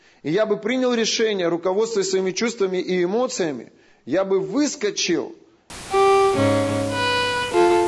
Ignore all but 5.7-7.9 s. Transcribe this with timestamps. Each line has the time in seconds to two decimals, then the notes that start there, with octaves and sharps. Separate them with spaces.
5.92 G4
6.35 G#2 C#4
6.92 B4
7.53 F4 A4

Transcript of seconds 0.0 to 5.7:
и я бы принял решение, руководствуясь своими чувствами и эмоциями, я бы выскочил